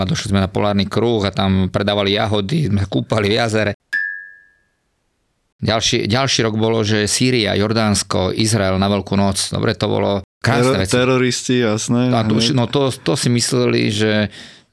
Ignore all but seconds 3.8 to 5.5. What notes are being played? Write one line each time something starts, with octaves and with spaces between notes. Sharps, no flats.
G#6 A6